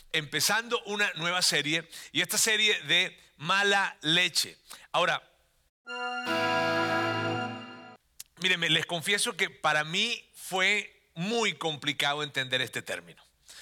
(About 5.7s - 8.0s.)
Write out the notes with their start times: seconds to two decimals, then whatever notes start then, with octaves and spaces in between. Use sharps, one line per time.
5.87 B3 F6
6.27 A2 E4 B4